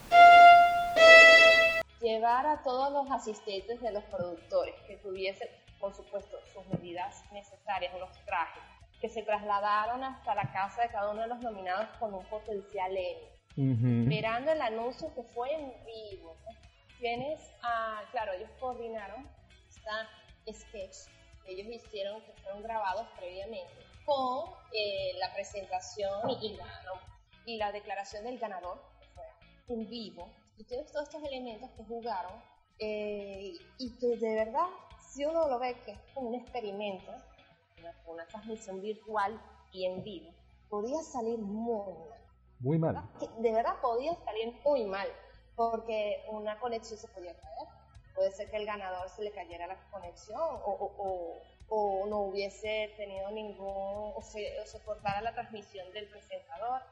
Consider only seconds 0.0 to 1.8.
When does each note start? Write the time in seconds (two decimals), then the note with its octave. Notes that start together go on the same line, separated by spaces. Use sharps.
0.12 F5
0.97 E5